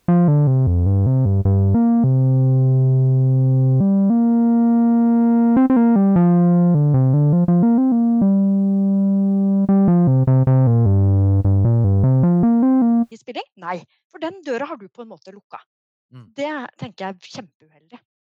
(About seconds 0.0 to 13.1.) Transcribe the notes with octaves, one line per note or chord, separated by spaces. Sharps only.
F3
D3
C3
F2
G2
C3
G2
G2
A#3
C3
G3
A#3
C4
C4
A#3
G3
F3
D3
C3
D3
F3
F3
A#3
C4
A#3
G3
G3
F3
C3
C3
C3
A#2
G2
G2
A#2
G2
C3
F3
A#3
C4
A#3